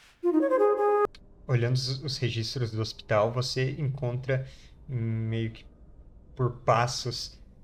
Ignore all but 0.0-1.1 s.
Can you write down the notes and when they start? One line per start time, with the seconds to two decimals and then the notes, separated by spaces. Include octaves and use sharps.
0.23 F4
0.33 D#4
0.41 C#5
0.50 C5
0.59 G#4
0.77 G#4